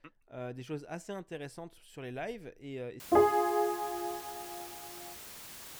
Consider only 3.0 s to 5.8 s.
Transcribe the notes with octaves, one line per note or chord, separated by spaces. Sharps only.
F4 G#4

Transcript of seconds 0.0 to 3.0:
euh, des choses assez intéressantes sur les lives et, et